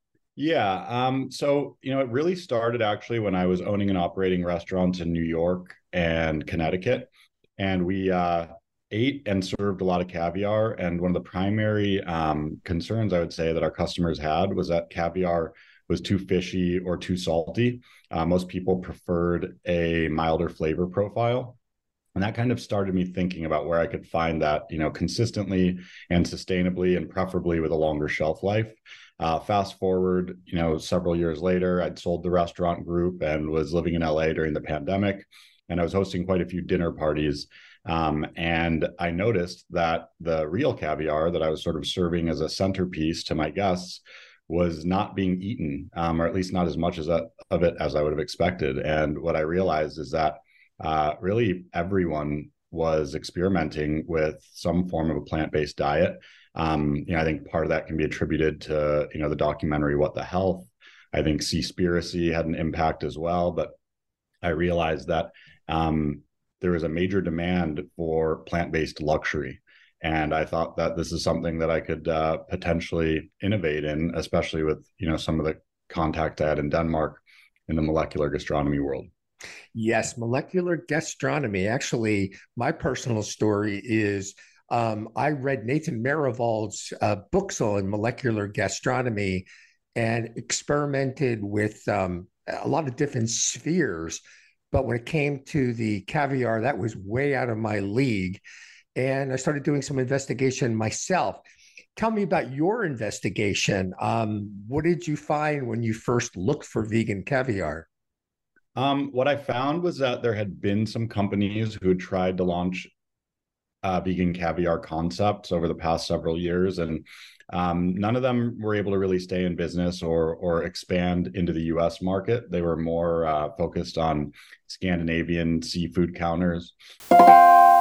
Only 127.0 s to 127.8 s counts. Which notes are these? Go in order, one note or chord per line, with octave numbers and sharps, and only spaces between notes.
F5
C6
G5